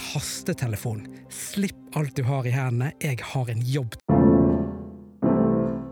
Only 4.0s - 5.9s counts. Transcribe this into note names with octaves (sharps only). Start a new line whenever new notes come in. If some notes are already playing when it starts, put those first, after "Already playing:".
E1 E2 C#3 F3 A3
C2 C3 E3 A3 C4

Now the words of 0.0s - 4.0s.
hastetelefon. Slipp alt du har i hendene, jeg har en jobb